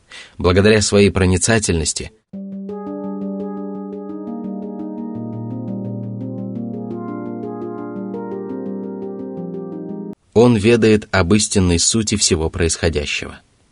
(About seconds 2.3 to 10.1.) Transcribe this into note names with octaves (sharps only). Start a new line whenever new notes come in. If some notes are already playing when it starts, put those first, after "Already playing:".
G3
G3
G#4
D4
G3
G3
G#4
D4
G3
G#4
D#4
A#3
G3
G#4
D#4
A#3
A#2
A#2
C4
G3
A#2
A#2
C4
G3
A#3
G#4
F4
D4
A#3
G#4
F4
D4
G3
A#4
G4
C4
G3
A#4
G4
C4
F3
G4
D#4
G#3